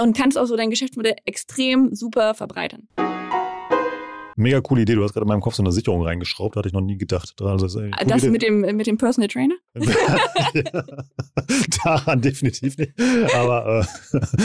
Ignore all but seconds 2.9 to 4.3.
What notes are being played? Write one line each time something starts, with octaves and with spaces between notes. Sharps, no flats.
F#3 D#4 F#4 G#4
F#4 F5 A#5 B5
D#4 G#4 B4 C5